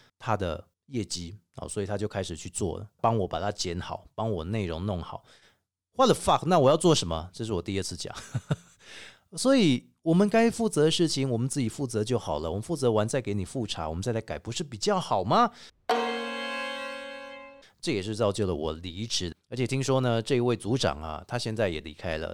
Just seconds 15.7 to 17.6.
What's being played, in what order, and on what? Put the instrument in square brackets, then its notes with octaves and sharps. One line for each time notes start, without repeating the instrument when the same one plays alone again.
[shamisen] A#3 F#5 [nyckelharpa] C#4 C5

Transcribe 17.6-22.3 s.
这也是造就了我离职。而且听说呢，这一位组长啊，他现在也离开了。